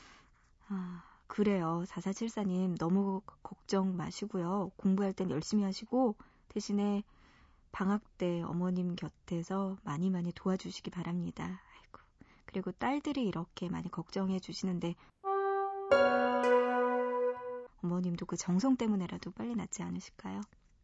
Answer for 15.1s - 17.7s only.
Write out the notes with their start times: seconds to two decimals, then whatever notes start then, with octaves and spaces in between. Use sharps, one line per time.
15.25 G4
15.91 B3 C#5 F6
16.43 B4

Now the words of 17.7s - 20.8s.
어머님도 그 정성 때문에라도 빨리 낫지 않으실까요?